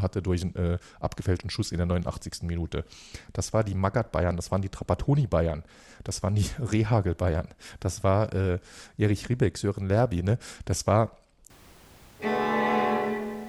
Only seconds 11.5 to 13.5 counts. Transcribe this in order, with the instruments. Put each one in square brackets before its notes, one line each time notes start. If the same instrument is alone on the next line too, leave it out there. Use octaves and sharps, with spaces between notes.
[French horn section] B2 D3 G#4 [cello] A3